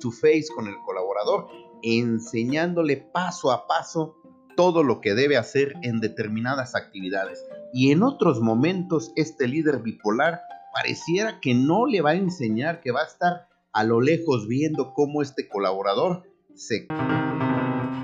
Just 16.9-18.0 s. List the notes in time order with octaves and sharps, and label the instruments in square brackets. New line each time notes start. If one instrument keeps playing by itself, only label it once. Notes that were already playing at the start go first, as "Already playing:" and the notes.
Already playing: [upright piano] D#3
C3
D#3
C3
D#3
C3
B2
C3
C3